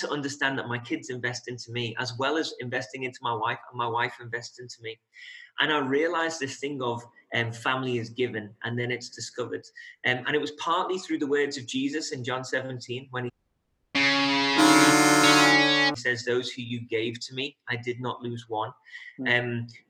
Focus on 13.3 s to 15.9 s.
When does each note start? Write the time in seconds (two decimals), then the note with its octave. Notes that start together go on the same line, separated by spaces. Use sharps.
13.95 C#3
14.58 D3 F#3 D#4 F4
15.23 C#4